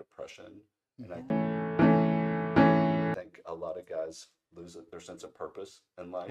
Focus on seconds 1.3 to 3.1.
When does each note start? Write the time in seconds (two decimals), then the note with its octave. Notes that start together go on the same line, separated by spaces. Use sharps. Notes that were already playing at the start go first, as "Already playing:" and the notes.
Already playing: E3 A3 C#4
1.79 E3 A3 C#4
2.56 E3 A3 C#4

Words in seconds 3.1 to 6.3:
think a lot of guys lose their sense of purpose in life.